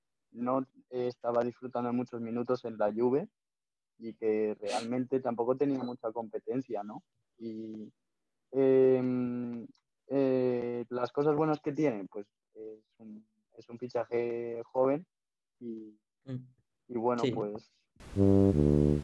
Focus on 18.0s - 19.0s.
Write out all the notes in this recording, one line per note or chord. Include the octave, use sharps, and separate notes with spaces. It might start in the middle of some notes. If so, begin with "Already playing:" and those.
G2
D2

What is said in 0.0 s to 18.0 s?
no estaba disfrutando muchos minutos en la Juve y que realmente tampoco tenía mucha competencia, ¿no? Y eh, eh, las cosas buenas que tiene, pues es un, es un fichaje joven y, y bueno, sí. pues